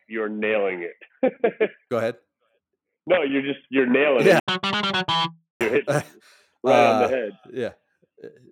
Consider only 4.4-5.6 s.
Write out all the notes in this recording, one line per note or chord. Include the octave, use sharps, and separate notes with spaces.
F#3
G3
G#3
G3
F#3
E3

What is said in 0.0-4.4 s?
You're nailing it. go ahead no, you're just you're nailing it.